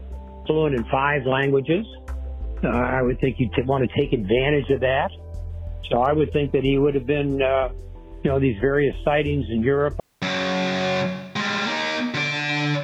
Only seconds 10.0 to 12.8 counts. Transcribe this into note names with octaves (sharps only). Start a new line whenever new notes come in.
F#2 C#3
G3 G#3
A#3 D#4
D3 D5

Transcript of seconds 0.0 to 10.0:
fluent in five languages. Uh, I would think you'd t- want to take advantage of that. So I would think that he would have been, uh, you know, these various sightings in Europe.